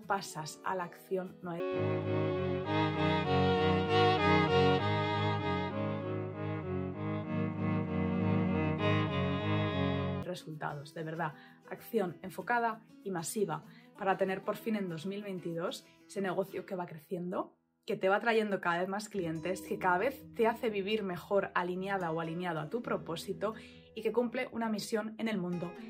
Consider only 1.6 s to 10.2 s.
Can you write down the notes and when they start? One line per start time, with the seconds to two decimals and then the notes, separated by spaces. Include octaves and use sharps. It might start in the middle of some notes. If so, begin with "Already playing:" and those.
Already playing: C#4 F#4
1.74 G#2 D#3
2.04 G#2 D#3 C#4 F#4
2.35 F#2 C#3
2.66 G#2 D#3 D#4 G#4
2.96 F#2 D#3 D#4 G#4
3.27 F#2 C#3 F#4 A#4
3.58 F#2 D#3
3.88 G#2 D#3 F#4 A#4
4.19 F#2 D#3 D#4 G#4
4.49 F#2 C#3 F#4 A#4
4.81 G#2 D#3 D#4 G#4
5.11 G#2 D#3
5.42 F#2 C#3 D#4 G#4
5.73 G#2 D#3 G#3 C#4
6.04 G#2 D#3 F#3
6.34 G#2 D#3 G#3
6.65 F#2 C#3 F#3
6.96 G#2 D#3 G#3
7.26 G#2 D#3 F#3 A#3
7.57 G#2 D#3 F#3 A#3
7.88 F#2 D#3 F#3 A#3
8.18 G#2 D#3
8.49 F#2 D#3
8.79 G#2 D#3 G#3
9.10 F#2 C#3 G#3
9.42 G#2 D#3
9.71 F#2 C#3